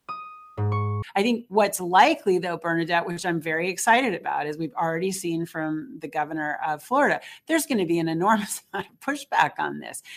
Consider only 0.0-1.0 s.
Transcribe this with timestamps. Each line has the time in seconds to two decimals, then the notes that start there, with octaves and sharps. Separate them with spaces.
0.09 D#6
0.57 G#2
0.72 C#6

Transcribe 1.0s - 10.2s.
I think what's likely though, Bernadette, which I'm very excited about, is we've already seen from the governor of Florida, there's going to be an enormous amount of pushback on this,